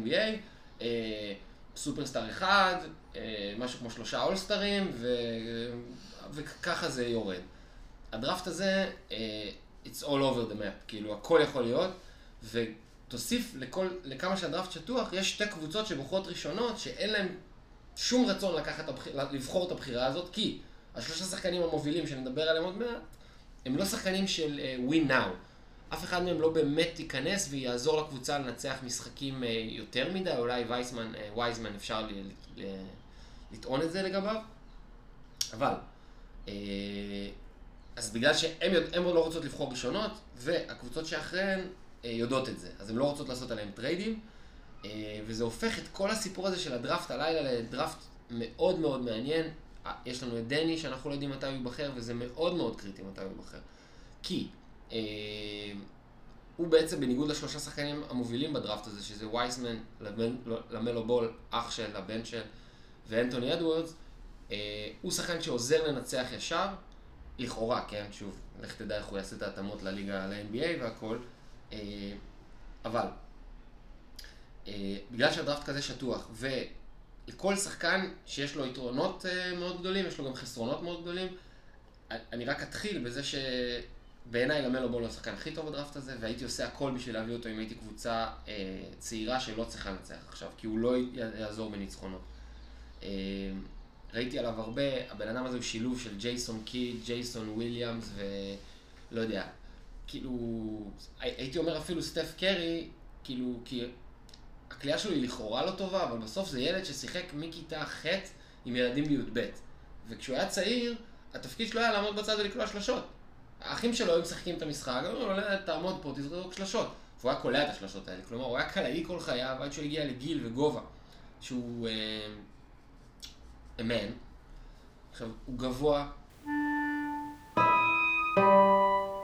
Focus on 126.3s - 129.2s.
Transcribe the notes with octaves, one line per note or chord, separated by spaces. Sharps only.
D4
E4 E5 D#6
G3 B5